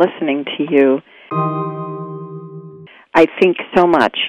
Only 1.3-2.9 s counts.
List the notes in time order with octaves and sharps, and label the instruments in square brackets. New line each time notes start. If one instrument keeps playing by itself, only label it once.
[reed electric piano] D#3 E3 G4 C6 D#6